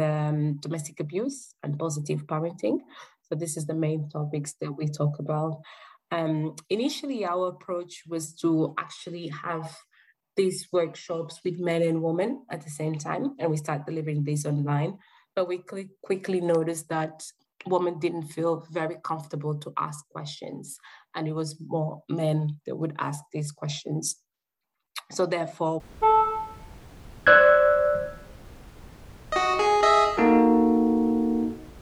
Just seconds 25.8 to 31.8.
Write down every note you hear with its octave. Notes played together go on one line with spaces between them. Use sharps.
A4
C5 D5 E6 F#6 G#6
F#4 D#5
G#4
G#4 D#5 E5
A#3 D#4 F#4 A4